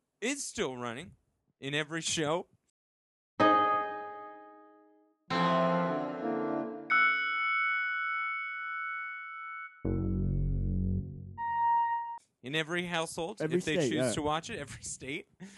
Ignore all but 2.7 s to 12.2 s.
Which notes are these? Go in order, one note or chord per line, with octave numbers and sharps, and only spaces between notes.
D#4 G#4 D#5
F#2 E3 F3 C4 A4
D3
D3 A#3 D4 E4
E6 F#6 C#7
F#1
A#5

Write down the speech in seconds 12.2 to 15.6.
in every household, Every if they state, choose yeah. to watch it, every state.